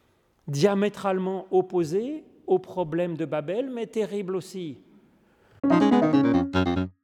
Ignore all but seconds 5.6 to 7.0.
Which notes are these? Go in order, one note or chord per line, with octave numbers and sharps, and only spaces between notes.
C#4
F3 D#4
G#3 C#4
G#3 B3
D#3 D#4
C#3 C#4
A#2
F2
F#2
F2
F#2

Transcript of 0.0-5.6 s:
diamétralement opposée au problème de Babel, mais terrible aussi.